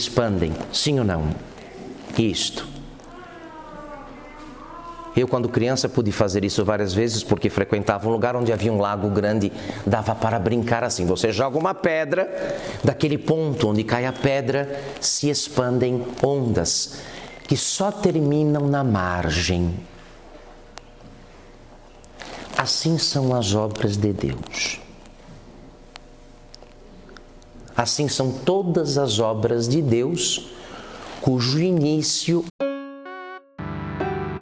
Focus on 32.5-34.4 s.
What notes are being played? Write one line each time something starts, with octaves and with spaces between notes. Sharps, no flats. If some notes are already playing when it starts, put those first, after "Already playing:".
C#4
F#4
D2 G2 E3
F#4 G4